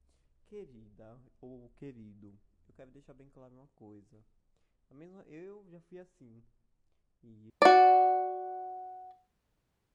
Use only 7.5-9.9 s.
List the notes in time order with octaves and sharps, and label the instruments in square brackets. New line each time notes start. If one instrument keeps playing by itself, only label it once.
[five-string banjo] F#4 D5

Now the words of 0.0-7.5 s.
Querida ou querido, eu quero deixar bem claro uma coisa. A mesma, eu já fui assim. E